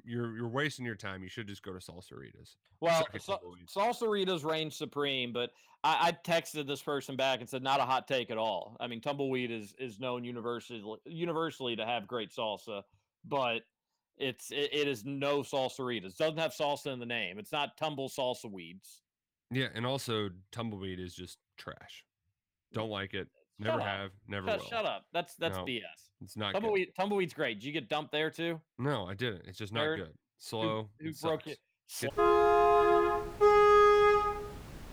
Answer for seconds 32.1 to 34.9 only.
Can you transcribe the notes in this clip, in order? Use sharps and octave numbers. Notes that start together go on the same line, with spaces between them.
F4 G#4
G#4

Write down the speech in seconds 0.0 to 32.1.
you're you're wasting your time. You should just go to Salsaritas. Well, sa- Salsaritas reign supreme, but I, I texted this person back and said not a hot take at all. I mean, tumbleweed is is known universally universally to have great salsa, but it's it, it is no salsaritas. Doesn't have salsa in the name. It's not tumble salsa weeds. Yeah, and also tumbleweed is just trash. Don't like it. Never up. have. Never Shut, will. shut up. That's that's No, BS. It's not good. Tumbleweed tumbleweed's great. Did you get dumped there too? No, I didn't. It's just not Nerd. good. Slow. who it broke sucks. it? Get